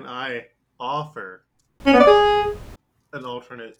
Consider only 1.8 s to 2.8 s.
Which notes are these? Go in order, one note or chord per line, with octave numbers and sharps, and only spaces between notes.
C#4
B3
D5
G#4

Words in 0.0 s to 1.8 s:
I offer